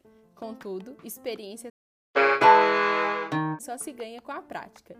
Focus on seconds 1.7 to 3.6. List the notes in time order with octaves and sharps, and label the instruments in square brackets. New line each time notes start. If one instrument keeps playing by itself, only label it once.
[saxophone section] A#2 C#3
[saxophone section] E3 G#3 [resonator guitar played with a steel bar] E4 B4 A5
[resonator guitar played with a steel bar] D#3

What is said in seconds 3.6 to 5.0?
só se ganha com a prática,